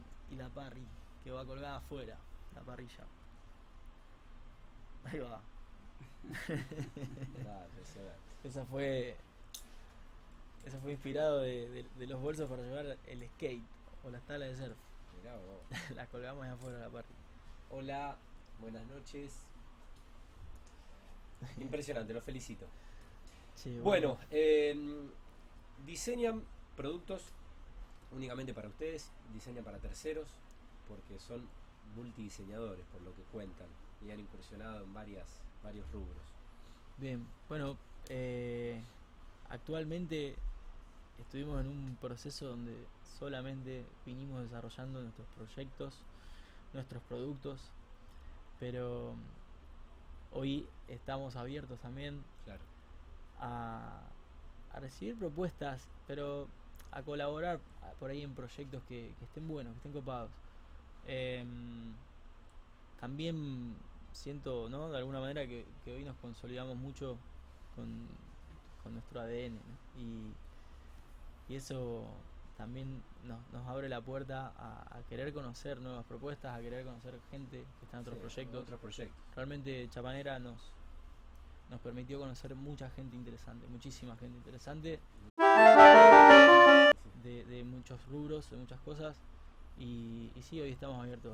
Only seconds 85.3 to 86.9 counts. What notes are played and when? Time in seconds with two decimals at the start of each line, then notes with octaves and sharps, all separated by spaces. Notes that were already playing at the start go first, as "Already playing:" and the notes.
85.39 E4 G4
85.56 A3 A5
85.65 F5
85.74 D4 G4 E5
85.84 D5
85.93 A3 A#4
86.11 D4 G4
86.28 C#4 D5
86.47 F4
86.66 C#4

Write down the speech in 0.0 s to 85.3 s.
y la parry, que va colgada afuera, la parrilla. Ahí va. Esa fue. Eso fue inspirado de, de- de los bolsos para llevar el skate o las tablas de surf. Mirá vos. las colgamos ahí afuera de la parrilla. Hola, buenas noches. Impresionante, los felicito. Sí, Bueno, eh, diseñan productos únicamente para ustedes, diseñan para terceros, porque son multidiseñadores, por lo que cuentan, y han incursionado en varias, varios rubros. Bien, bueno, eh, actualmente estuvimos en un proceso donde solamente vinimos desarrollando nuestros proyectos, nuestros productos, pero hoy estamos abiertos también Claro. a, a recibir propuestas, pero a colaborar por ahí en proyectos que, que estén buenos, que estén copados. Em, también siento, ¿no? De alguna manera que, que hoy nos consolidamos mucho con, con nuestro ADN, ¿no? Y, y eso también nos, nos abre la puerta a, a querer conocer nuevas propuestas, a querer conocer gente que está en otros Sí, proyectos. Otros proyectos. Realmente Chapanera nos, nos permitió conocer mucha gente interesante, muchísima gente interesante